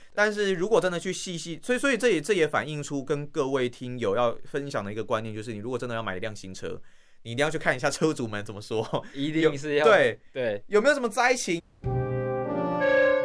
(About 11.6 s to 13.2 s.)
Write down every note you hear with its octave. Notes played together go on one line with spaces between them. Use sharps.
B2 D3 G#3 C4 G4
F3 A#3 C#4 D4
C5 C#5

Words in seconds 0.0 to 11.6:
但是如果真的去细细，所以所以这也这也反映出跟各位听友要分享的一个观念，就是你如果真的要买一辆新车。你一定要去看一下车主们怎么说， 一定是要对对，有没有什么灾情？